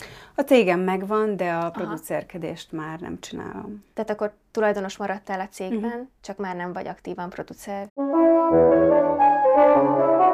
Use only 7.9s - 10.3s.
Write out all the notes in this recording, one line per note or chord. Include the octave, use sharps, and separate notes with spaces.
C#4
E4
E2
C#5
D4
G#5
C5
D4
C#3
E4
F#4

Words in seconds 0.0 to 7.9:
A cégem megvan, de a producerkedést már nem csinálom. Tehát akkor tulajdonos maradtál a cégben, uh-huh. csak már nem vagy aktívan producer.